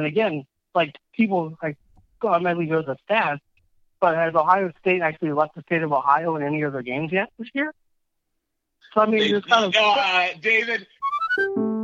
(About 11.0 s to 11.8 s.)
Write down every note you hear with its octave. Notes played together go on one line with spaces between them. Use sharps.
C#6
D6
E6
F#6
G4 G6
A3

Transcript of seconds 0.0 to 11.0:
And again, like people like automatically go to stats, but has Ohio State actually left the state of Ohio in any of their games yet this year? So I mean, they, there's kind of uh, David.